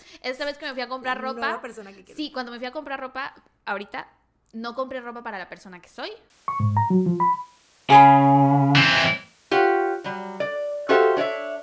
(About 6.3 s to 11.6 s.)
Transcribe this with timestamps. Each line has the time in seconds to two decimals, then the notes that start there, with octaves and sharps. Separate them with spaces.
6.48 C#6
6.60 G#2
6.77 A#5
6.90 F#3
7.06 F3
7.20 B5
7.90 C#3 G#4 C#5 B5
8.75 E3 C4
9.51 F4 G4 C#5 F#5
10.04 F#3 G3
10.40 D5
10.89 F#4 G4 A4 C5 E5 F5
11.17 D4 C#5 D5 E5